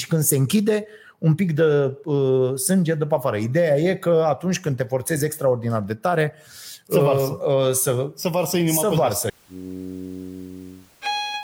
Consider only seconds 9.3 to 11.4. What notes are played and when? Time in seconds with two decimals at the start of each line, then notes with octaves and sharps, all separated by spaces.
9.50 F#2
11.03 G#5